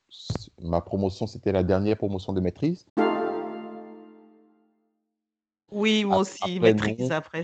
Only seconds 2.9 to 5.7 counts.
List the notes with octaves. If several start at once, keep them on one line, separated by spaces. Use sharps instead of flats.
A3 D#4 F4 G4 A4 F5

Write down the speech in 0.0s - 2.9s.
ma promotion, c'était la dernière promotion de maîtrise.